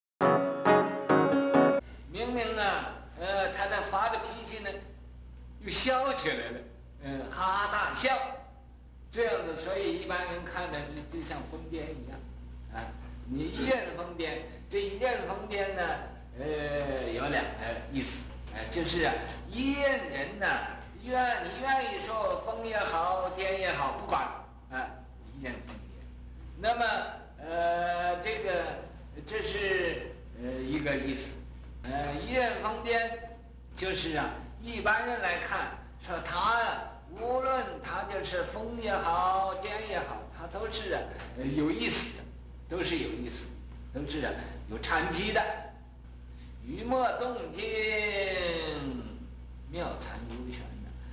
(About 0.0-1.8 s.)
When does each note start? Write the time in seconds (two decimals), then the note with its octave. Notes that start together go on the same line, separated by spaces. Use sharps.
0.21 F#2 C#3 E3 B3 C#4
0.65 F#2 C#3 G#3 D#4 G#4
1.09 G#2 D#3 F#3 C#4
1.32 C#4
1.54 E2 C#3 G#3 B3 C#4 F#4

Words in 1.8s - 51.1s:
明明呢，呃，他在发着脾气呢，又笑起来了，嗯、哈哈大笑。这样子，所以一般人看的就像疯癫一样，啊，你一阵疯癫，这一阵疯癫呢，呃，有两个意思，呃，就是啊，一阵人呢，愿你愿意说疯也好，癫也好，不管，啊，一阵疯癫。那么，呃，这个这是呃一个意思，呃，一阵疯癫，就是啊，一般人来看说他。无论他就是疯也好，癫也好，他都是啊有意思的，都是有意思，都是啊有禅机的。语默动静，妙禅幽玄的。